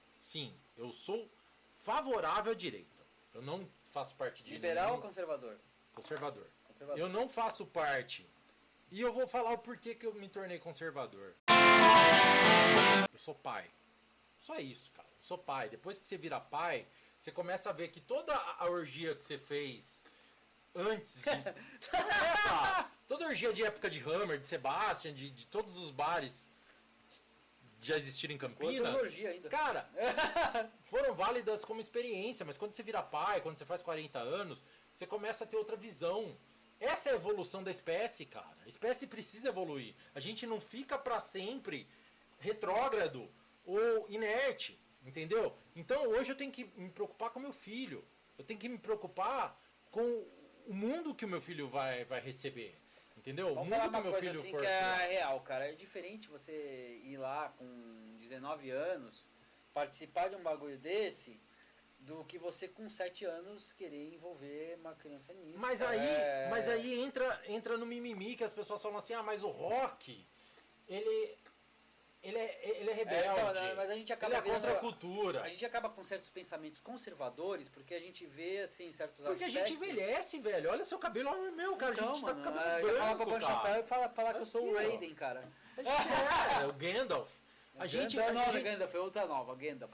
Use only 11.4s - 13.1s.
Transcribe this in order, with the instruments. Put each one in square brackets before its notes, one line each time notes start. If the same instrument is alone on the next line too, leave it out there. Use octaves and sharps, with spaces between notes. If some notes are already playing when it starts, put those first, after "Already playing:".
[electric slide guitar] A3 C4 [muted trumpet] F4
[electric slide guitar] B3 [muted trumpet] E4
[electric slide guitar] A3
G3 B3
G3 B3
F3 A3
G3 B3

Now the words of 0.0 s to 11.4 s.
Sim, eu sou favorável à direita. Eu não faço parte de. Liberal nenhum- ou conservador? Conservador. Conservador. Eu não faço parte. E eu vou falar o porquê que eu me tornei conservador.